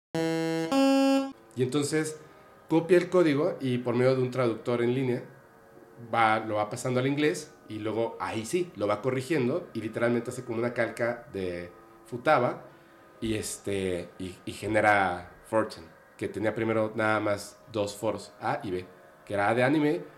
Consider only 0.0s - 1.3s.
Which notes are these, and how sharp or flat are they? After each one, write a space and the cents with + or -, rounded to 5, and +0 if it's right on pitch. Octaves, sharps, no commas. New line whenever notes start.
E3 -20
C#4 -35